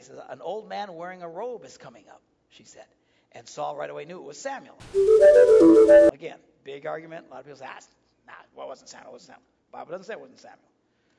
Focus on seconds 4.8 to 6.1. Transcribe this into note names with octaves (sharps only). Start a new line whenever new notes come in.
G4
A4
D5
B4
A4
E4
A4
D5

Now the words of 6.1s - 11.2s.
Again, big argument. A lot of people say, ah, nah, well, it wasn't Samuel. It wasn't Samuel. The Bible doesn't say it wasn't Samuel.